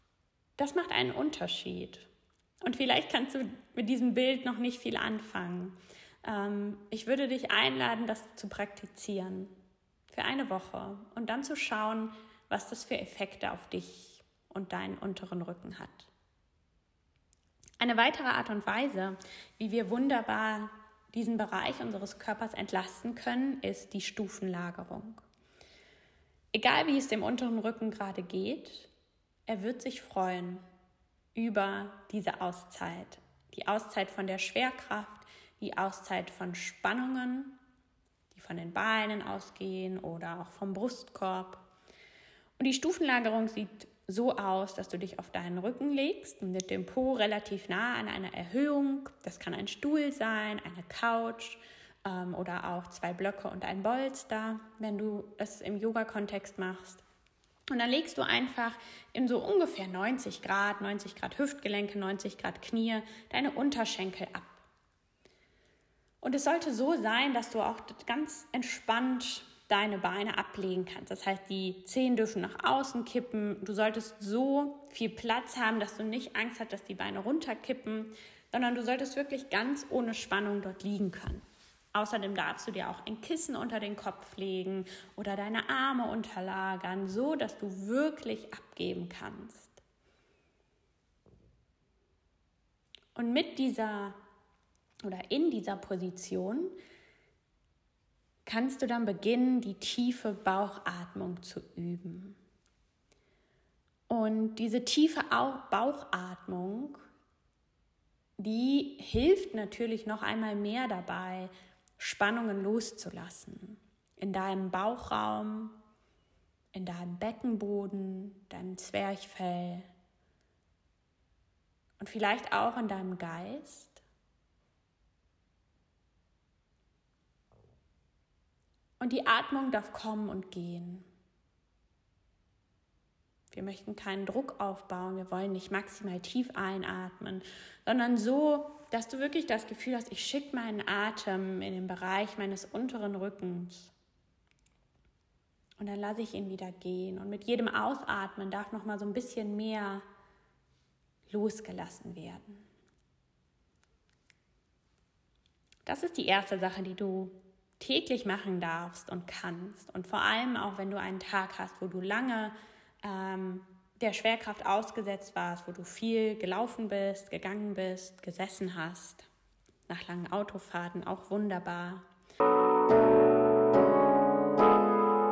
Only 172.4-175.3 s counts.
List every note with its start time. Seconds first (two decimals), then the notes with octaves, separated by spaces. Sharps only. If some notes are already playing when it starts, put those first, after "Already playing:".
Already playing: F#3 B3 D4 F#4 A4
172.89 B2 A3 D4 F#4
173.73 D3 G#3 C#4 F#4
174.58 G#3 B3 F4 A4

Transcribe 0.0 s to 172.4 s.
Das macht einen Unterschied. Und vielleicht kannst du mit diesem Bild noch nicht viel anfangen. Ähm, ich würde dich einladen, das zu praktizieren für eine Woche und dann zu schauen, was das für Effekte auf dich und deinen unteren Rücken hat. Eine weitere Art und Weise, wie wir wunderbar diesen Bereich unseres Körpers entlasten können, ist die Stufenlagerung. Egal wie es dem unteren Rücken gerade geht, er wird sich freuen über diese Auszeit. Die Auszeit von der Schwerkraft, die Auszeit von Spannungen, die von den Beinen ausgehen oder auch vom Brustkorb. Und die Stufenlagerung sieht so aus, dass du dich auf deinen Rücken legst mit dem Po relativ nah an einer Erhöhung. Das kann ein Stuhl sein, eine Couch ähm, oder auch zwei Blöcke und ein Bolster, wenn du es im Yoga-Kontext machst. Und dann legst du einfach in so ungefähr 90 Grad, 90 Grad Hüftgelenke, 90 Grad Knie deine Unterschenkel ab. Und es sollte so sein, dass du auch ganz entspannt deine Beine ablegen kannst. Das heißt, die Zehen dürfen nach außen kippen. Du solltest so viel Platz haben, dass du nicht Angst hast, dass die Beine runterkippen, sondern du solltest wirklich ganz ohne Spannung dort liegen können. Außerdem darfst du dir auch ein Kissen unter den Kopf legen oder deine Arme unterlagern, so dass du wirklich abgeben kannst. Und mit dieser oder in dieser Position kannst du dann beginnen, die tiefe Bauchatmung zu üben. Und diese tiefe Bauchatmung, die hilft natürlich noch einmal mehr dabei, Spannungen loszulassen. In deinem Bauchraum, in deinem Beckenboden, deinem Zwerchfell und vielleicht auch in deinem Geist. Und die Atmung darf kommen und gehen. Wir möchten keinen Druck aufbauen, wir wollen nicht maximal tief einatmen, sondern so, dass du wirklich das Gefühl hast, ich schicke meinen Atem in den Bereich meines unteren Rückens. Und dann lasse ich ihn wieder gehen. Und mit jedem Ausatmen darf noch mal so ein bisschen mehr losgelassen werden. Das ist die erste Sache, die du täglich machen darfst und kannst. Und vor allem auch, wenn du einen Tag hast, wo du lange ähm, der Schwerkraft ausgesetzt warst, wo du viel gelaufen bist, gegangen bist, gesessen hast, nach langen Autofahrten auch wunderbar.